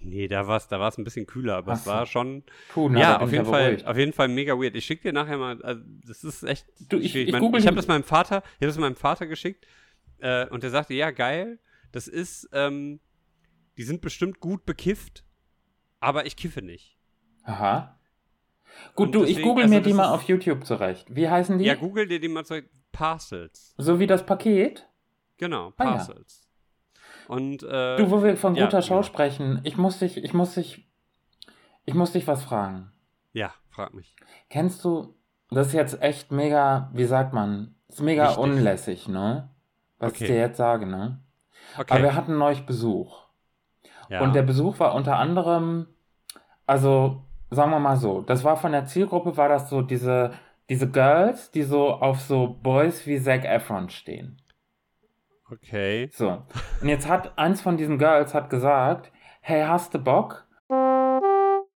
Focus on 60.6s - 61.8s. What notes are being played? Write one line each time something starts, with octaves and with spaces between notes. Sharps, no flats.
C4
G4